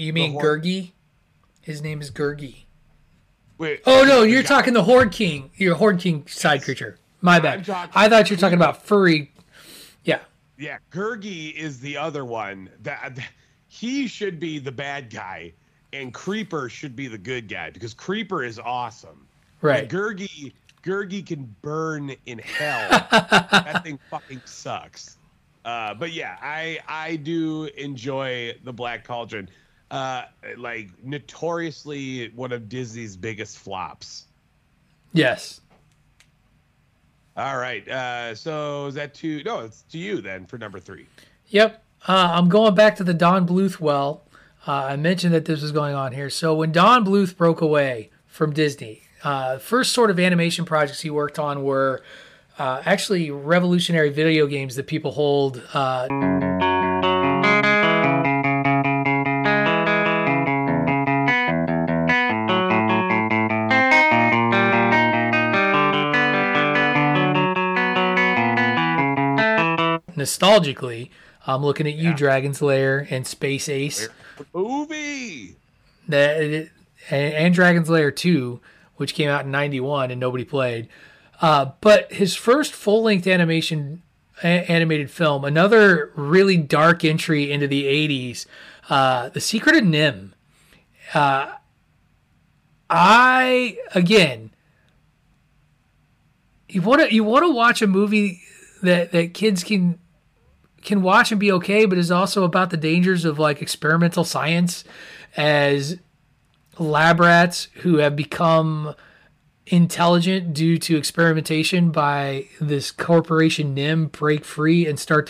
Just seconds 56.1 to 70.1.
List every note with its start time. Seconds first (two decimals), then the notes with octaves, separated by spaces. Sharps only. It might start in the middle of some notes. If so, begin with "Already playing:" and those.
Already playing: C#3
56.22 F#2
56.42 F#2
56.61 F#3
56.83 F#2
57.03 F#3
57.23 C#3
57.44 G#3
57.63 G#3
57.83 E3
58.03 C#3
58.25 C#3
58.44 C#3
58.65 C#3
58.84 C#3
59.06 C#3
59.26 C#3
59.45 G#3
59.66 E3
59.87 G#3
60.06 E3
60.27 C#3
60.47 C#3
60.68 E2
60.88 C#3
61.07 C#3
61.28 B3
61.48 E2
61.68 E2
61.88 E2
62.09 B3
62.30 A2
62.49 F#3
62.70 A2
62.89 F#3
63.10 A2
63.31 A2
63.50 A2
63.71 C4
63.91 D#4
64.11 A#2
64.32 A#2
64.52 G3
64.73 A#2
64.92 D#4
65.13 A#2
65.33 D#4
65.53 G3
65.74 D3
65.93 D3
66.14 B3
66.34 G3
66.55 D3
66.75 B3
66.95 D3
67.15 F#3
67.35 F#3
67.56 F#3
67.76 B3
67.96 F#3
68.17 B3
68.37 A#2
68.57 B3
68.77 E3
68.98 C#3
69.17 C#3
69.38 A3
69.58 E3
69.78 E3